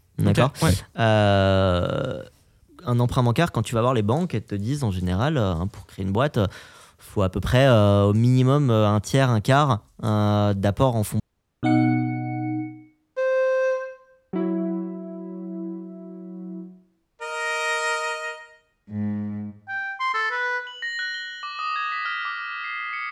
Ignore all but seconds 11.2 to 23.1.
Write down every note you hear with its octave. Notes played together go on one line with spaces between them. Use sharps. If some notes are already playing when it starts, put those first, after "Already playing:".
B2 D#4 F#5 C#7
C5
F#3 E4
A#4 D#5
G#2
G5
C6
A4
B4
F#7
A#6
F#6
G7
D6
D#6
G#6
B6
F6
D6
C7
C#7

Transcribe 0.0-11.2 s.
D'accord ouais. Euh, Un emprunt bancaire, quand tu vas voir les banques, elles te disent en général, euh, pour créer une boîte, euh, faut à peu près euh, au minimum un tiers, un quart euh, d'apport en fonds